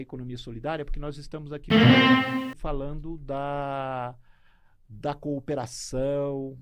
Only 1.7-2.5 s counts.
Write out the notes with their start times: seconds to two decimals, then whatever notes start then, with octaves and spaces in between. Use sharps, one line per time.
1.71 A3
1.77 A#3
1.83 B2
1.89 C4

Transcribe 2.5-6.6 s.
falando da, da cooperação,